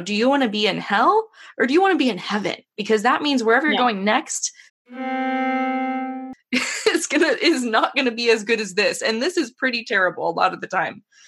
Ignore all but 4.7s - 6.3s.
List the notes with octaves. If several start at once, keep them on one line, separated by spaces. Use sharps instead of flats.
B3 C4